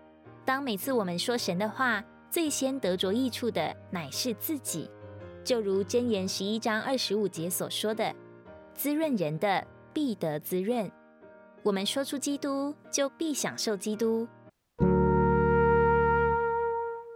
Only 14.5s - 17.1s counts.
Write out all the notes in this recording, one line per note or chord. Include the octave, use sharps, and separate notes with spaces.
D2 F#3 A#4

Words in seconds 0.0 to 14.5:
当每次我们说神的话，最先得着益处的乃是自己，就如箴言十一章二十五节所说的：“滋润人的必得滋润。”我们说出基督，就必享受基督。